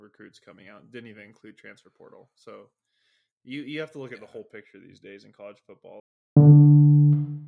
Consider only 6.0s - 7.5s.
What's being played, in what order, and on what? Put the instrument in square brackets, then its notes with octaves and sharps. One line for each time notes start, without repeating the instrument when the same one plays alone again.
[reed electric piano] D3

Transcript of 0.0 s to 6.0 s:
recruits coming out. Didn't even include transfer portal. So you you have to look at the whole picture these days in college football.